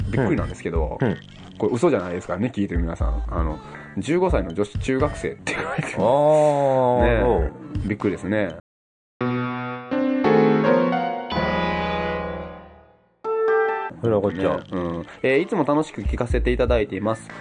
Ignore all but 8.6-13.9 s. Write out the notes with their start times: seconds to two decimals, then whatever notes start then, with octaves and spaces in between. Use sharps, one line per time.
9.21 B2
9.91 C4 D4
10.24 D#3 A3 C4 F#4 G#4 A4
10.64 F3 B3 A#4 C5 C#5
10.92 F5 F#5
11.32 D#1 A#1 G#3 B4
13.24 A4
13.48 G4
13.68 A5